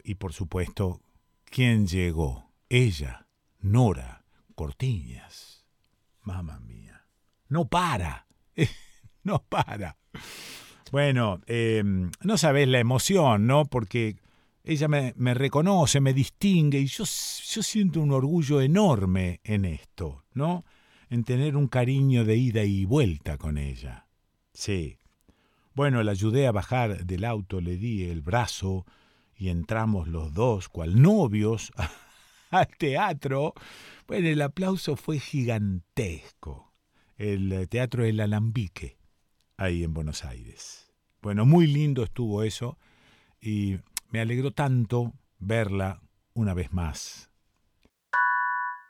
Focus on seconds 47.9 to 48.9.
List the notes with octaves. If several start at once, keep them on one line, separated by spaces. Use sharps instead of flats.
B5 C#6 F#6 G#6 A6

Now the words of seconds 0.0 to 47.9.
y por supuesto, ¿quién llegó? Ella, Nora Cortiñas. Mamma mía. No para. no para. Bueno, eh, no sabes la emoción, ¿no? Porque ella me, me, reconoce, me distingue y yo, yo siento un orgullo enorme en esto, ¿no? En tener un cariño de ida y vuelta con ella. Sí. Bueno, la ayudé a bajar del auto, le di el brazo y entramos los dos, cual novios, al teatro. Bueno, el aplauso fue gigantesco. El teatro El Alambique ahí en Buenos Aires. Bueno, muy lindo estuvo eso y me alegró tanto verla una vez más.